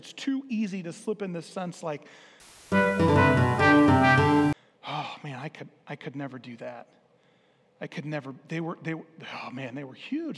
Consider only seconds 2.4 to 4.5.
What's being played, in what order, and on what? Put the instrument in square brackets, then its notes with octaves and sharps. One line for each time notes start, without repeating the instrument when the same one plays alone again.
[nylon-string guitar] G3 [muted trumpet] B4
[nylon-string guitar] E3
D3
[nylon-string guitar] C3 [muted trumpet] B4
[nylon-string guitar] B2
[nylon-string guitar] D3 [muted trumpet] G4
[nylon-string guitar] C3
[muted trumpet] G4
[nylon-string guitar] D3